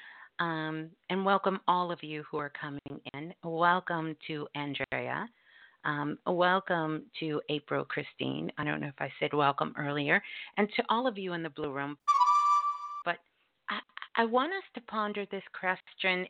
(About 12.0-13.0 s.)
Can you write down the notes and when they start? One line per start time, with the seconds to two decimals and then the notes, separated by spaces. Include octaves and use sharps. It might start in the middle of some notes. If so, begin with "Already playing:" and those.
12.08 D6
12.13 C#6
12.19 B5
12.25 D6